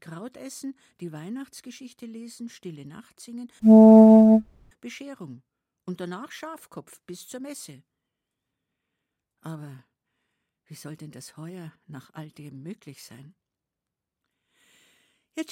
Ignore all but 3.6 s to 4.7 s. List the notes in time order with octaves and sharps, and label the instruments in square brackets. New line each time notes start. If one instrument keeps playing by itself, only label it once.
[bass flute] A3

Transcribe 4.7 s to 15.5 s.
Bescherung. Und danach Schafkopf bis zur Messe. Aber wie soll denn das heuer nach all dem möglich sein? Jetzt